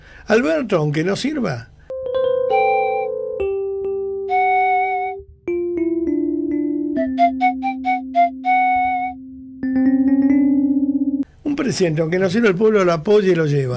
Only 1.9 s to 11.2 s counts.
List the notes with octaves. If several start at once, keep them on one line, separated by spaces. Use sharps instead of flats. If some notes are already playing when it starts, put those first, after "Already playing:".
Already playing: C5
B4
C5
B4
A4 G5
G4
G4
F#5
F4
E4
D4
D4
C4 E5
F5
F#5
G5
F#5
F5
F#5
C4
C4
C#4
C#4
C#4
D4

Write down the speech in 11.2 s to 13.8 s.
un presidente, aunque no sirva, el pueblo lo apoya y lo lleva.